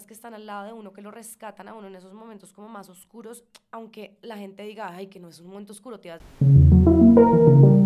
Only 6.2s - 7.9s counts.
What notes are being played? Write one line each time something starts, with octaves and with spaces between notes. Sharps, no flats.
C#3
E2
F#3
E4
A#3
A#4
E3
C#3
G3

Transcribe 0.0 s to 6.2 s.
que están al lado de uno, que lo rescatan a uno en esos momentos como más oscuros, aunque la gente diga, ay, que no es un momento oscuro, te vas